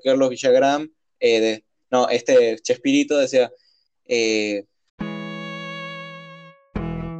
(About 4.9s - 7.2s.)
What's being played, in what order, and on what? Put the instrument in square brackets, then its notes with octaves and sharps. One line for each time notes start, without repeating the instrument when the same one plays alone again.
[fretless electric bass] E3 [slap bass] G#3 [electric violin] C#5
[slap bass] E1 G#3 [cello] E3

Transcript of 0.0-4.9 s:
Carlos Villagrán, eh, no, este Chespirito decía, eh,